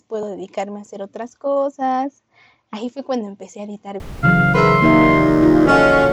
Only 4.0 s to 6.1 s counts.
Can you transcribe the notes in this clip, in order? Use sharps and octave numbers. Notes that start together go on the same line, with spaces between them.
C#3 E3 F#3 F5
G#2 A#4 B4 E5 C6
D#2 A#2 A#3 D#4 A#4 E5
F4
C#4 F4 F#4 A4 D#5 F#5